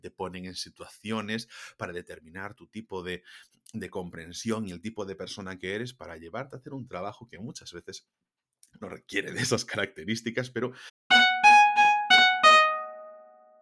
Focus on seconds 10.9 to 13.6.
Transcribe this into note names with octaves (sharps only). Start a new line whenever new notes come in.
F#5
G#5
G#5
F#5
D#5